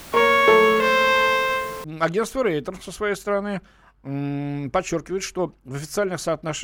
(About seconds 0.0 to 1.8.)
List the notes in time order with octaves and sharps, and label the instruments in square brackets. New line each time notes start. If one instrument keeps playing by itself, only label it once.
[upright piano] A#3 A#4 [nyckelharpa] C#5
[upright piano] A3 A4
[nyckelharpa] C5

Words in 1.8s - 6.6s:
агентство Рейтер со своей стороны э, подчеркивает, что в официальных, соотнош...